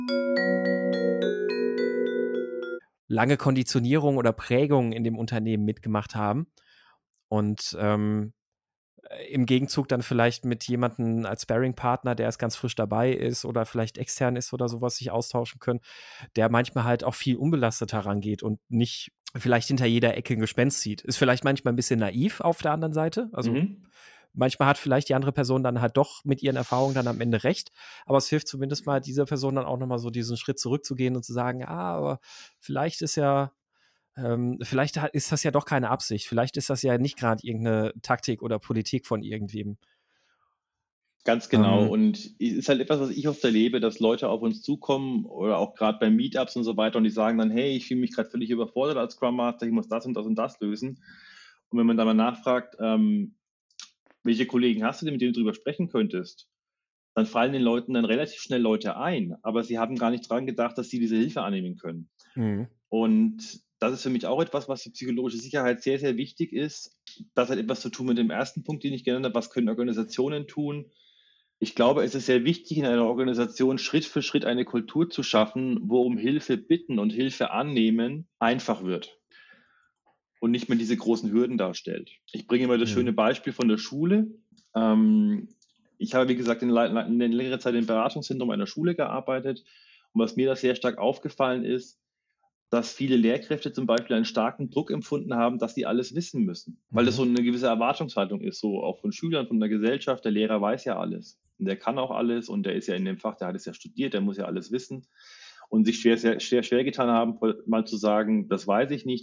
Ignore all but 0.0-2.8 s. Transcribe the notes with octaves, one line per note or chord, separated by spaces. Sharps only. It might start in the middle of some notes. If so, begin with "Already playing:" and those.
Already playing: B3
F4 C#5
F#3 B4
F#3 B4
F4 A#4
F#4 G#4
B3 A#4
F#4 B4
F#4
F4
F4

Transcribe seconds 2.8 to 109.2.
lange Konditionierung oder Prägung in dem Unternehmen mitgemacht haben. Und ähm, im Gegenzug dann vielleicht mit jemandem als Sparring-Partner, der erst ganz frisch dabei ist oder vielleicht extern ist oder sowas, sich austauschen können, der manchmal halt auch viel unbelasteter rangeht und nicht vielleicht hinter jeder Ecke ein Gespenst sieht. Ist vielleicht manchmal ein bisschen naiv auf der anderen Seite. Also mhm. manchmal hat vielleicht die andere Person dann halt doch mit ihren Erfahrungen dann am Ende recht. Aber es hilft zumindest mal dieser Person dann auch nochmal so diesen Schritt zurückzugehen und zu sagen, ah, aber vielleicht ist ja, ähm, vielleicht ist das ja doch keine Absicht. Vielleicht ist das ja nicht gerade irgendeine Taktik oder Politik von irgendwem. Ganz genau. Ähm, und es ist halt etwas, was ich oft erlebe, dass Leute auf uns zukommen oder auch gerade bei Meetups und so weiter und die sagen dann, hey, ich fühle mich gerade völlig überfordert als Scrum Master, ich muss das und das und das lösen. Und wenn man da mal nachfragt, ähm, welche Kollegen hast du denn, mit denen du drüber sprechen könntest, dann fallen den Leuten dann relativ schnell Leute ein, aber sie haben gar nicht dran gedacht, dass sie diese Hilfe annehmen können. Mhm. Und das ist für mich auch etwas, was für psychologische Sicherheit sehr, sehr wichtig ist. Das hat etwas zu tun mit dem ersten Punkt, den ich genannt habe. Was können Organisationen tun? Ich glaube, es ist sehr wichtig, in einer Organisation Schritt für Schritt eine Kultur zu schaffen, wo um Hilfe bitten und Hilfe annehmen einfach wird und nicht mehr diese großen Hürden darstellt. Ich bringe immer das ja. schöne Beispiel von der Schule. Ähm, ich habe, wie gesagt, in, in längerer Zeit im Beratungszentrum einer Schule gearbeitet. Und was mir da sehr stark aufgefallen ist, dass viele Lehrkräfte zum Beispiel einen starken Druck empfunden haben, dass sie alles wissen müssen, weil das mhm. so eine gewisse Erwartungshaltung ist, so auch von Schülern, von der Gesellschaft. Der Lehrer weiß ja alles und der kann auch alles und der ist ja in dem Fach, der hat es ja studiert, der muss ja alles wissen und sich schwer, sehr, schwer, schwer getan haben, mal zu sagen, das weiß ich nicht,